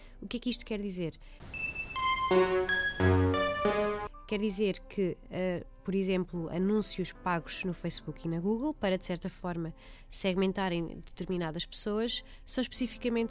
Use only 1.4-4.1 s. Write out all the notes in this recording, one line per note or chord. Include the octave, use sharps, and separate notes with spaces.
E7
C6
F#3
G#6
F#2
D5
G#3